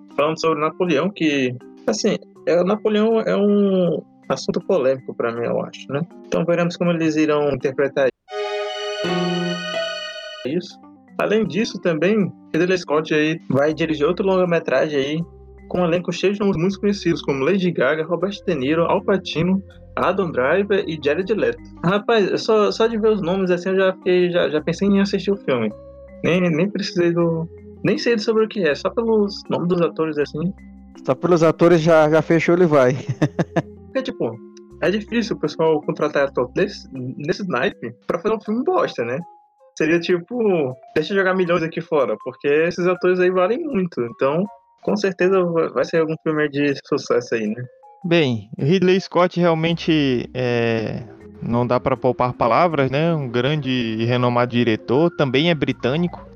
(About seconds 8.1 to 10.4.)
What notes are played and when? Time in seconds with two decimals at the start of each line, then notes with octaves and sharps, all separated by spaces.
8.26 G#4 D#5 F#5
8.65 D#5 F#6
9.04 F3 F#4
9.74 E5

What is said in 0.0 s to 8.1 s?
Falando sobre Napoleão, que, assim, é, Napoleão é um assunto polêmico para mim, eu acho, né? Então veremos como eles irão interpretar